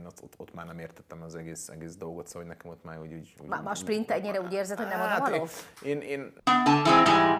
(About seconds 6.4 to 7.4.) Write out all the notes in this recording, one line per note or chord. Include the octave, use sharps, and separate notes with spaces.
B3
D3 A5
E3 G#3 C4
G#2 E3 G3 G#3